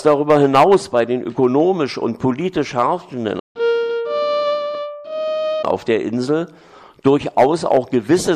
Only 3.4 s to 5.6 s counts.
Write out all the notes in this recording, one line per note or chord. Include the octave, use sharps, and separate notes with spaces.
A#4
D5
D#5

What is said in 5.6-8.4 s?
auf der Insel durchaus auch gewisse